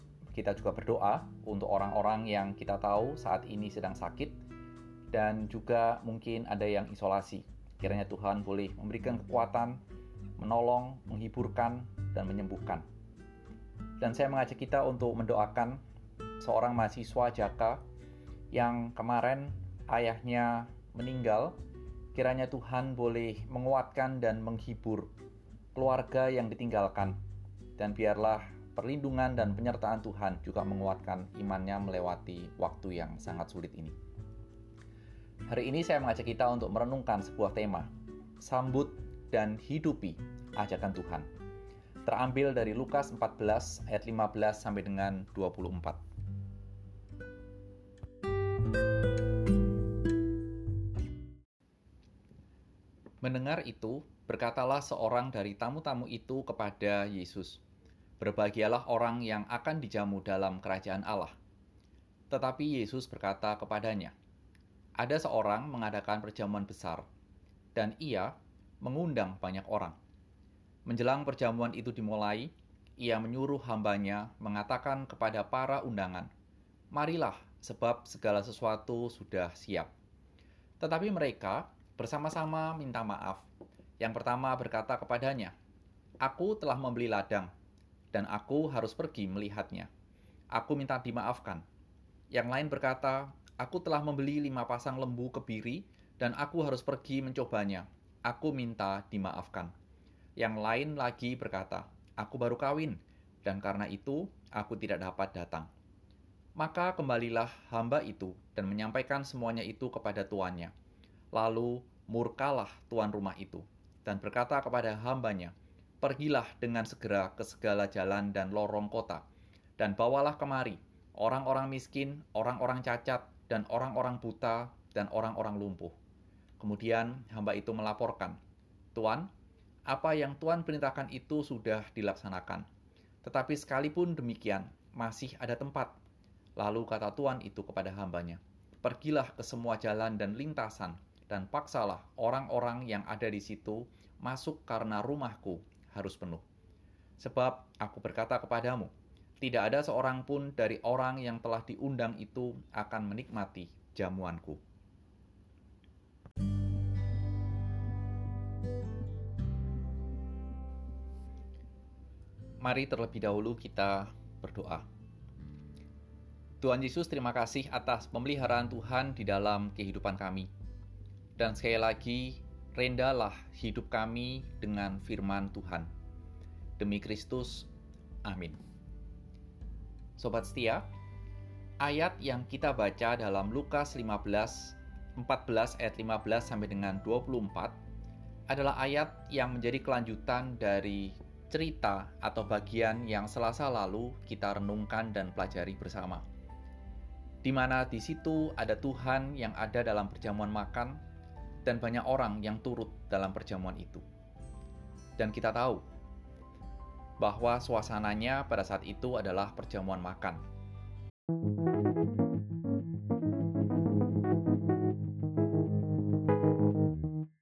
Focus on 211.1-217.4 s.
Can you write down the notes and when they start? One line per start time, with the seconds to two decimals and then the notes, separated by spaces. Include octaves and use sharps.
211.29 E3
211.43 G#2
211.58 E3
211.67 F#4
211.73 G#2 E4 G#4
211.85 D#4 F#4
211.89 E3
211.96 E4 G#4
212.03 G#2 A#3
212.19 E3 A#3 C#4
212.34 G#2
212.50 E3
212.64 G#2 A#3 C#4
212.79 E3
212.94 G#2
213.10 E3 A#3 C#4
213.22 G#2 D#4
213.32 C#4 E4
213.40 E3
213.55 G#2 C#4 E4
213.70 E3 B3 D#4
213.85 G#2 A#3 C#4
214.01 E3 B3
214.16 G#2
214.23 D#4 F#4
214.32 E3
214.46 G#2 B3 D#4
214.61 E3
214.69 D#4 F#4
214.77 G#2
214.93 D#3
215.07 G#2
215.23 D#3
215.37 G#2 E4 G#4
215.53 D#3
215.67 G#2
215.83 D#3
215.98 G#2
216.13 D#3
216.28 G#2 G#4 B4
216.43 D#3
216.59 G#2
216.75 D#3
216.89 D#2
217.04 D#3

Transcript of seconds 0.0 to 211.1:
kita juga berdoa untuk orang-orang yang kita tahu saat ini sedang sakit dan juga mungkin ada yang isolasi. Kiranya Tuhan boleh memberikan kekuatan, menolong, menghiburkan, dan menyembuhkan. Dan saya mengajak kita untuk mendoakan seorang mahasiswa Jaka yang kemarin ayahnya meninggal, kiranya Tuhan boleh menguatkan dan menghibur keluarga yang ditinggalkan, dan biarlah perlindungan dan penyertaan Tuhan juga menguatkan imannya melewati waktu yang sangat sulit ini. Hari ini saya mengajak kita untuk merenungkan sebuah tema, sambut dan hidupi ajakan Tuhan. Terambil dari Lukas 14 ayat 15 sampai dengan 24. Mendengar itu, berkatalah seorang dari tamu-tamu itu kepada Yesus, "Berbahagialah orang yang akan dijamu dalam kerajaan Allah." Tetapi Yesus berkata kepadanya, "Ada seorang mengadakan perjamuan besar, dan ia mengundang banyak orang. Menjelang perjamuan itu dimulai, ia menyuruh hambanya mengatakan kepada para undangan, 'Marilah, sebab segala sesuatu sudah siap.' Tetapi mereka bersama-sama minta maaf. Yang pertama berkata kepadanya, "Aku telah membeli ladang, dan aku harus pergi melihatnya. Aku minta dimaafkan." Yang lain berkata, "Aku telah membeli lima pasang lembu kebiri, dan aku harus pergi mencobanya. Aku minta dimaafkan." Yang lain lagi berkata, "Aku baru kawin, dan karena itu aku tidak dapat datang." Maka kembalilah hamba itu dan menyampaikan semuanya itu kepada tuannya. Lalu murkalah tuan rumah itu dan berkata kepada hambanya, Pergilah dengan segera ke segala jalan dan lorong kota, dan bawalah kemari orang-orang miskin, orang-orang cacat, dan orang-orang buta, dan orang-orang lumpuh. Kemudian hamba itu melaporkan, Tuan, apa yang Tuan perintahkan itu sudah dilaksanakan. Tetapi sekalipun demikian, masih ada tempat. Lalu kata Tuan itu kepada hambanya, Pergilah ke semua jalan dan lintasan, dan paksalah orang-orang yang ada di situ masuk karena rumahku harus penuh. Sebab aku berkata kepadamu, tidak ada seorang pun dari orang yang telah diundang itu akan menikmati jamuanku. Mari terlebih dahulu kita berdoa. Tuhan Yesus, terima kasih atas pemeliharaan Tuhan di dalam kehidupan kami. Dan sekali lagi, rendalah hidup kami dengan firman Tuhan. Demi Kristus, amin. Sobat setia, ayat yang kita baca dalam Lukas 15, 14 ayat 15 sampai dengan 24 adalah ayat yang menjadi kelanjutan dari cerita atau bagian yang selasa lalu kita renungkan dan pelajari bersama. Di mana di situ ada Tuhan yang ada dalam perjamuan makan dan banyak orang yang turut dalam perjamuan itu. Dan kita tahu bahwa suasananya pada saat itu adalah perjamuan makan.